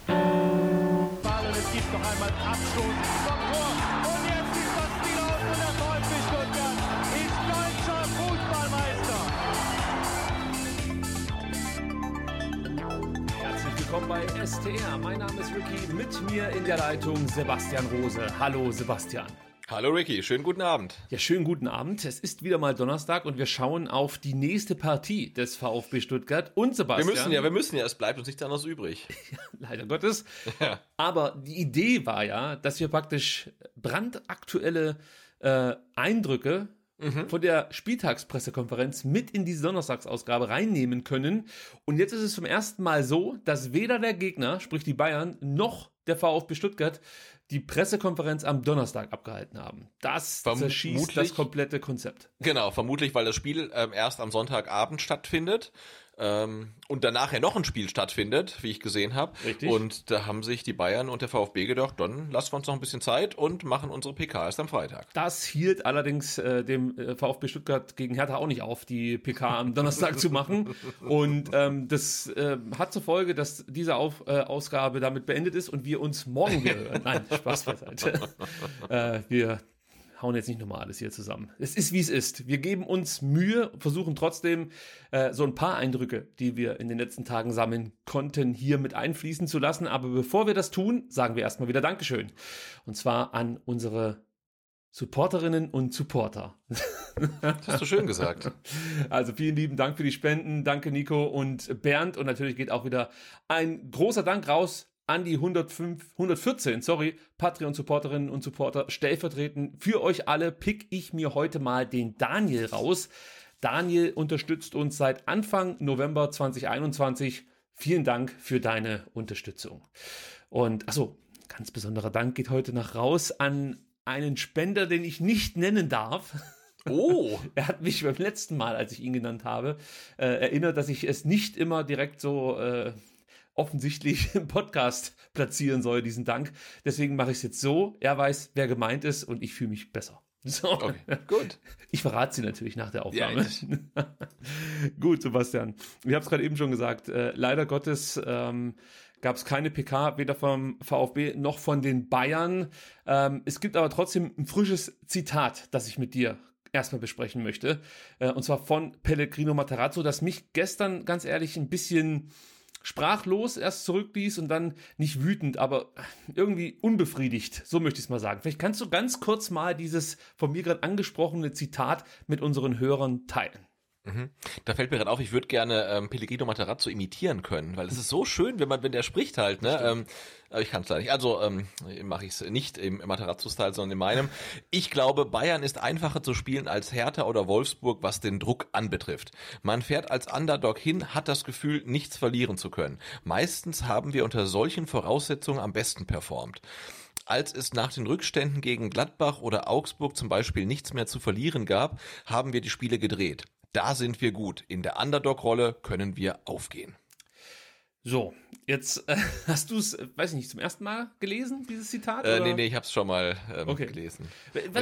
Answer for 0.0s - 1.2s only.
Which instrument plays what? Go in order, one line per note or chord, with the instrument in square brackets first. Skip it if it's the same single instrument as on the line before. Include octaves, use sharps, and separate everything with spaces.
[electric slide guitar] F3 F#3 D4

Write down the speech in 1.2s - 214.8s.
Ball und es gibt noch einmal Abstoß vom Tor. Und jetzt willkommen bei STR. Mein Name ist Ricky. Mit mir in der Leitung Sebastian Rose. Hallo Sebastian. Hallo Ricky, schönen guten Abend. Ja, schönen guten Abend. Es ist wieder mal Donnerstag und wir schauen auf die nächste Partie des VfB Stuttgart und Sebastian. Wir müssen ja, wir müssen ja, es bleibt uns nichts anderes übrig. Leider Gottes. Ja. Aber die Idee war ja, dass wir praktisch brandaktuelle äh, Eindrücke mhm. von der Spieltagspressekonferenz mit in diese Donnerstagsausgabe reinnehmen können. Und jetzt ist es zum ersten Mal so, dass weder der Gegner, sprich die Bayern, noch der VfB Stuttgart die Pressekonferenz am Donnerstag abgehalten haben. Das zerschießt das komplette Konzept. Genau, vermutlich, weil das Spiel ähm, erst am Sonntagabend stattfindet ähm, und danach ja noch ein Spiel stattfindet, wie ich gesehen habe. Richtig. Und da haben sich die Bayern und der VfB gedacht, dann lassen wir uns noch ein bisschen Zeit und machen unsere PK erst am Freitag. Das hielt allerdings äh, dem äh, VfB Stuttgart gegen Hertha auch nicht auf, die PK am Donnerstag zu machen. Und ähm, das äh, hat zur Folge, dass diese auf, äh, Ausgabe damit beendet ist und wir uns morgen wieder hören. Nein, Spaß beiseite. äh, wir hauen jetzt nicht nochmal alles hier zusammen. Es ist, wie es ist. Wir geben uns Mühe, versuchen trotzdem äh, so ein paar Eindrücke, die wir in den letzten Tagen sammeln konnten, hier mit einfließen zu lassen. Aber bevor wir das tun, sagen wir erstmal wieder Dankeschön. Und zwar an unsere Supporterinnen und Supporter. Das hast du schön gesagt. Also vielen lieben Dank für die Spenden. Danke Nico und Bernd. Und natürlich geht auch wieder ein großer Dank raus an die 105, 114, sorry, Patreon-Supporterinnen und Supporter stellvertretend für euch alle pick ich mir heute mal den Daniel raus. Daniel unterstützt uns seit Anfang November 2021. Vielen Dank für deine Unterstützung. Und achso, ganz besonderer Dank geht heute nach raus an einen Spender, den ich nicht nennen darf. Oh, er hat mich beim letzten Mal, als ich ihn genannt habe, äh, erinnert, dass ich es nicht immer direkt so äh, offensichtlich im Podcast platzieren soll, diesen Dank. Deswegen mache ich es jetzt so. Er weiß, wer gemeint ist und ich fühle mich besser. So. Okay, gut. Ich verrate sie natürlich nach der Aufnahme. Ja, gut, Sebastian. Ich habe es gerade eben schon gesagt. Äh, leider Gottes ähm, gab es keine PK, weder vom VfB noch von den Bayern. Ähm, es gibt aber trotzdem ein frisches Zitat, das ich mit dir erstmal besprechen möchte. Äh, und zwar von Pellegrino Matarazzo, das mich gestern ganz ehrlich ein bisschen sprachlos erst zurückließ und dann nicht wütend, aber irgendwie unbefriedigt, so möchte ich es mal sagen. Vielleicht kannst du ganz kurz mal dieses von mir gerade angesprochene Zitat mit unseren Hörern teilen. Mhm. Da fällt mir gerade auf, ich würde gerne ähm, Pellegrino Matarazzo imitieren können, weil es ist so schön, wenn man, wenn der spricht halt, ne? Ähm, aber ich kann es leider nicht. Also ähm, mache ich es nicht im Matarazzo-Style, sondern in meinem. Ich glaube, Bayern ist einfacher zu spielen als Hertha oder Wolfsburg, was den Druck anbetrifft. Man fährt als Underdog hin, hat das Gefühl, nichts verlieren zu können. Meistens haben wir unter solchen Voraussetzungen am besten performt als es nach den Rückständen gegen Gladbach oder Augsburg zum Beispiel nichts mehr zu verlieren gab, haben wir die Spiele gedreht. Da sind wir gut. In der Underdog-Rolle können wir aufgehen. So, jetzt äh, hast du es, weiß ich nicht, zum ersten Mal gelesen, dieses Zitat? Äh, nee, nee, ich habe es schon mal ähm, okay. gelesen. Was